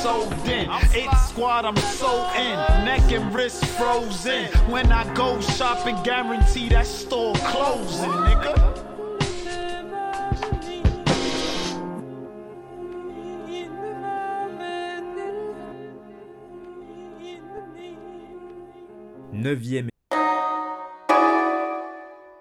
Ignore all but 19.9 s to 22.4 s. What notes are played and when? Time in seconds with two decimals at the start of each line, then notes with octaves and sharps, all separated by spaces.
20.11 F#3 D#4
21.09 E4 F#4 G#4 D5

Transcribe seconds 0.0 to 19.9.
sewed in. Eight squad, I'm so in. Neck and wrist frozen. When I go shopping, guarantee that store closing, nigga. Neuvième